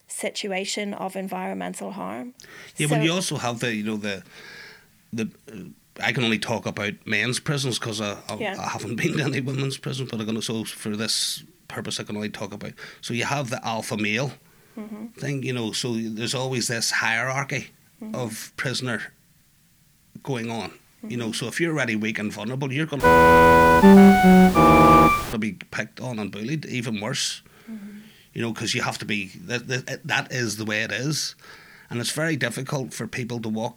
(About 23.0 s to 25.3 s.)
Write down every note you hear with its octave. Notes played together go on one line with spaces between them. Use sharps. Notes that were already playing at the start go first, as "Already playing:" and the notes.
E2 B4
G3 A5
F#5
F#3
D#2 E3 D6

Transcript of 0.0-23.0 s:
situation of environmental harm. Yeah, but So- you also have the you know the the. Uh, I can only talk about men's prisons because I, I, Yeah. I haven't been to any women's prison, but I'm going to so for this purpose I can only talk about. So you have the alpha male Mm-hmm. thing, you know. So there's always this hierarchy Mm-hmm. of prisoner going on. You know, so if you're already weak and vulnerable, you're going